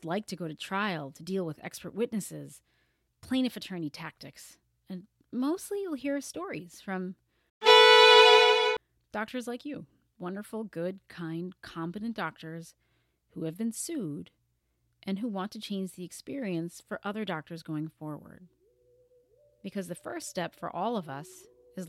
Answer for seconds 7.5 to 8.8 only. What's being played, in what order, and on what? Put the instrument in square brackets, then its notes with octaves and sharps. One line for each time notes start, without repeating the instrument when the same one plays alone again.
[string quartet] A4 B4 F#5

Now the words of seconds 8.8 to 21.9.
doctors like you wonderful, good, kind, competent doctors who have been sued and who want to change the experience for other doctors going forward. Because the first step for all of us is